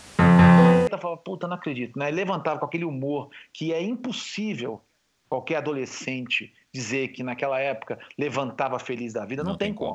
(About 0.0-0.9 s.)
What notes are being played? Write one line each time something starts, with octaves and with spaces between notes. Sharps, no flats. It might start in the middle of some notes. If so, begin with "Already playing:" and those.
F2
F2
B3